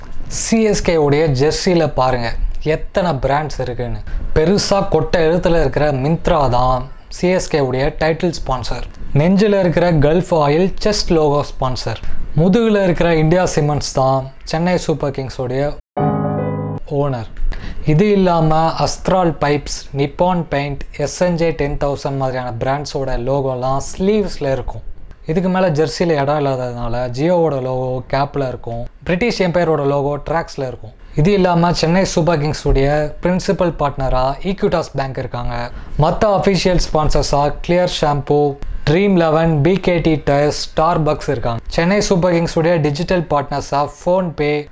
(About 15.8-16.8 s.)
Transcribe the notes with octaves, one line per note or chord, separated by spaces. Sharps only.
G#1 G#2 G#3 C#4 D5 F#5
D5 F#5
B4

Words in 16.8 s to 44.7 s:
ஓனர். இது இல்லாமல் Astral pipes Nippon paint SNJ ten thousand மாதிரியான பிராண்ட்ஸோட லோகோலாம் ஸ்லீவ்ஸில் இருக்கும். இதுக்கு மேலே ஜெர்சியில் இடம் இல்லாததுனால ஜியோவோட லோகோ கேப்பில் இருக்கும். பிரிட்டிஷ் எம்பையரோட லோகோ ட்ராக்ஸில் இருக்கும். இது இல்லாமல் சென்னை சூப்பர் கிங்ஸுடைய பிரின்சிபல் பார்ட்னராக ஈக்விட்டாஸ் பேங்க் இருக்காங்க. மற்ற official ஸ்பான்சர்ஸாக Clear shampoo Dream Eleven BKT tyres Starbucks இருக்காங்க. சென்னை சூப்பர் கிங்ஸுடைய digital பார்ட்னர்ஸாக PhonePe